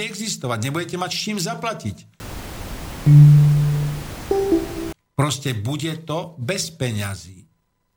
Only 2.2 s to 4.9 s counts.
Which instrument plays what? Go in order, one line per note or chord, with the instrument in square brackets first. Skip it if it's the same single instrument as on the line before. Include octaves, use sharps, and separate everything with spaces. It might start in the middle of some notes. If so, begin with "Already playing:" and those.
[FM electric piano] D3
G4
E4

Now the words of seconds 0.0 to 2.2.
existovať, nebudete mať s čím zaplatiť.